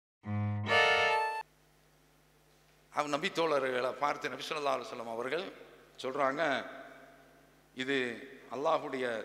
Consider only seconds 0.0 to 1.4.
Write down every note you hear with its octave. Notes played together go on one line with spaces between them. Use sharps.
G#2
A4 A#4 D5 D#5 F5 F#5
A5